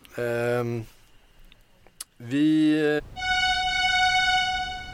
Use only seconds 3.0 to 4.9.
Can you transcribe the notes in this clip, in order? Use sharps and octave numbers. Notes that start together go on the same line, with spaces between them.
F#5
F#5